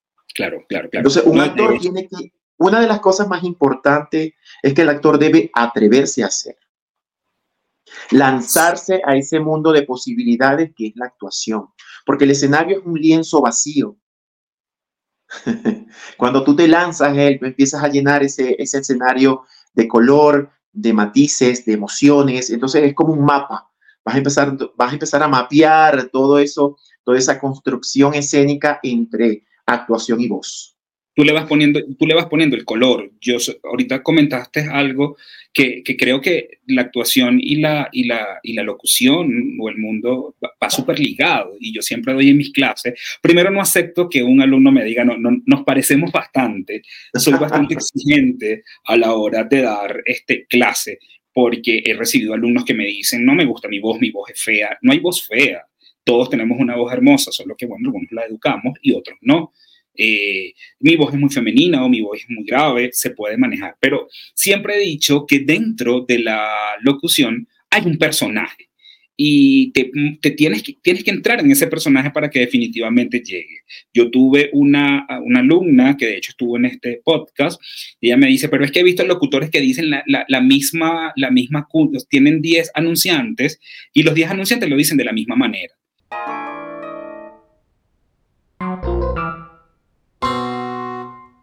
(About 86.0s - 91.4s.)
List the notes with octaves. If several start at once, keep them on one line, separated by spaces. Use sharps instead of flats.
F4 A#4 D#5 G#5
E3 A3 D4 C#6 D7
D5
D#5
F#3 C6 D6
B1 F4 A#4 C5
B4 C5
E3 D6 E6 F6
B2 C4 F#4 C6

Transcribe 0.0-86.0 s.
Claro, claro, claro. Entonces, un actor tiene que, una de las cosas más importantes es que el actor debe atreverse a hacer lanzarse a ese mundo de posibilidades que es la actuación, porque el escenario es un lienzo vacío. Cuando tú te lanzas, él, empiezas a llenar ese, ese escenario de color, de matices, de emociones, entonces es como un mapa. Vas a empezar, vas a, empezar a mapear todo eso, toda esa construcción escénica entre actuación y voz tú le vas poniendo, tú le vas poniendo el color. Yo ahorita comentaste algo que, creo que la actuación y la, y la, y la locución o el mundo va, súper ligado y yo siempre doy en mis clases. Primero no acepto que un alumno me diga, no, no nos parecemos bastante. Soy bastante exigente a la hora de dar este clase porque he recibido alumnos que me dicen, no me gusta mi voz, mi voz es fea. No hay voz fea. Todos tenemos una voz hermosa, solo que, bueno, algunos la educamos y otros no. Eh, mi voz es muy femenina o mi voz es muy grave, se puede manejar. Pero siempre he dicho que dentro de la locución hay un personaje y te, tienes, que, tienes que entrar en ese personaje para que definitivamente llegue. Yo tuve una, una, alumna que de hecho estuvo en este podcast y ella me dice, pero es que he visto locutores que dicen la, la, la misma, la misma, tienen 10 anunciantes y los 10 anunciantes lo dicen de la misma manera.